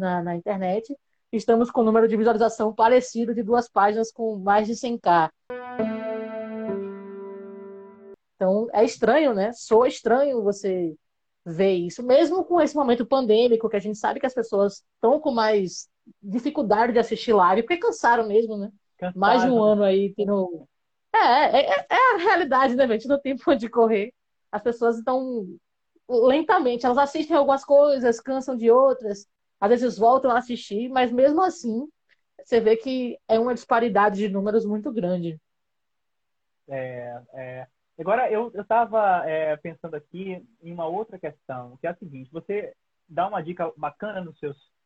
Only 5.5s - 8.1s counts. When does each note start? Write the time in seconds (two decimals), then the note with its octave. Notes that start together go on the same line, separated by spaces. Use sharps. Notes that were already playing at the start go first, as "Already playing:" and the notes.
Already playing: B3
5.79 A3
6.68 G3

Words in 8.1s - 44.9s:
Então é estranho, né? Sou estranho você ver isso, mesmo com esse momento pandêmico, que a gente sabe que as pessoas estão com mais dificuldade de assistir live, porque cansaram mesmo, né? Cansado. Mais de um ano aí tendo. É, é, é, é a realidade, né, gente? No tempo de correr. As pessoas estão lentamente, elas assistem algumas coisas, cansam de outras, às vezes voltam a assistir, mas mesmo assim, você vê que é uma disparidade de números muito grande. É, é, Agora, eu estava é, pensando aqui em uma outra questão, que é a seguinte: você dá uma dica bacana nos seus,